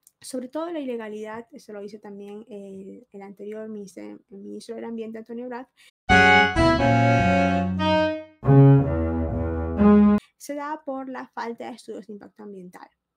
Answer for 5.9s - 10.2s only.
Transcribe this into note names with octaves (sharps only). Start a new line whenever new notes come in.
F#2 G3 C#4 G#4 F#5
D1 B2 E4
A#2 F3 F#3 C#4
F#2
D#4
C#3
E2
E2
G#3